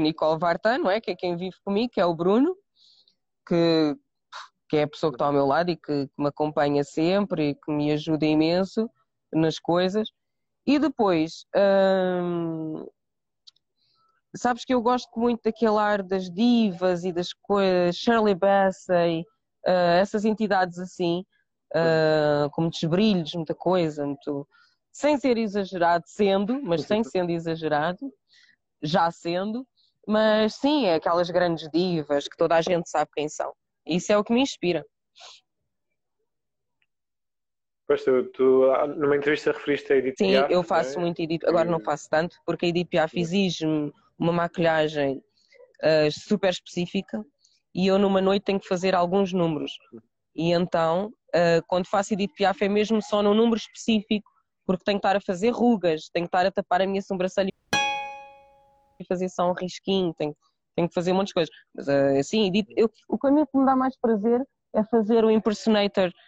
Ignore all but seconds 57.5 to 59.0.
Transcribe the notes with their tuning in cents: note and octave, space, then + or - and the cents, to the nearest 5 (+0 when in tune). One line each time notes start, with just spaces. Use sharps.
C#5 +0 G#5 +0